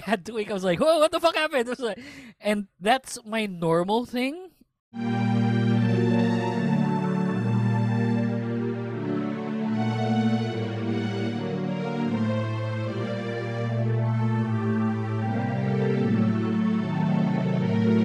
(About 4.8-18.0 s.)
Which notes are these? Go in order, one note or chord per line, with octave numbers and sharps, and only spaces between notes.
A#2 G3 A#3 G5
A#2 F#3 A#3 A5
A#5
D3 F#3 A3 A5
A#2 G3 A#3
A#2 G3 A#3
D3 F#3 A3
A#2 A3 F#5
A2 G3 A#3
F#5
D3 F#3 A#3
A#4
A2 A3 C5
C5
A#2 G3 A#3 D5
A#2 A3
A4
A2 A3 G4
C3 G3 A#3 G4
A4
A2 F#3 A3
C3 D#3 F#3 A3
A2 F#3 A3 A#4